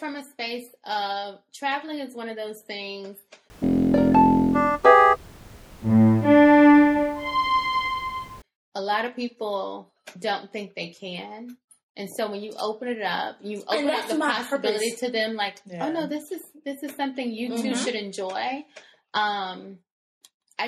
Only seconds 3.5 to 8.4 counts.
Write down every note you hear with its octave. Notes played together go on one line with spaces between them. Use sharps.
F1
A#4 D5
A5
D4
G4 G#4 B4 E5
A2
D4
C6